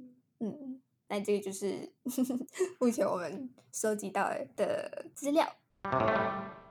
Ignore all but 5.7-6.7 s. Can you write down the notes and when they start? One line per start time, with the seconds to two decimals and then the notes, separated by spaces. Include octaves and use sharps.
5.85 G3
5.92 C3
6.00 A2
6.08 A3
6.16 G3